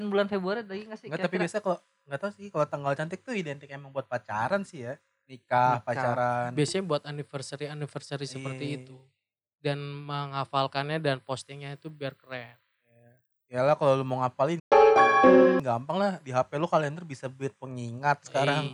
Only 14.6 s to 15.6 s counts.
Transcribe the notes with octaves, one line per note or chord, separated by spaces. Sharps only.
G#4 A4 C#5 G5 E6
G5 C#6 G#6
F#3 C4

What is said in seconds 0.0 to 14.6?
bulan Februari ada lagi nggak sih Enggak tapi biasa kalau nggak tahu sih kalau tanggal cantik tuh identik emang buat pacaran sih ya. Nikah, Nikah. pacaran. Biasanya buat anniversary anniversary seperti Iya. itu. Dan menghafalkannya dan postingnya itu biar keren. Ya lah kalau lu mau ngapalin